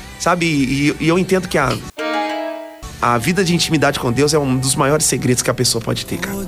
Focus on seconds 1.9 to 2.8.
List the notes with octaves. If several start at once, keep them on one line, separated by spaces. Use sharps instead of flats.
A#3 D#4
G#4
E4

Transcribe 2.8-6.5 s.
a vida de intimidade com Deus é um dos maiores segredos que a pessoa pode ter, cara.